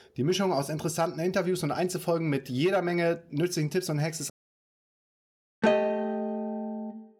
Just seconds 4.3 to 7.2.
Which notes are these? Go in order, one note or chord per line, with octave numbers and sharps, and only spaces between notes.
A3 G4 D#5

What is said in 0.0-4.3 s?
Die Mischung aus interessanten Interviews und Einzelfolgen mit jeder Menge nützlichen Tipps und Hacks ist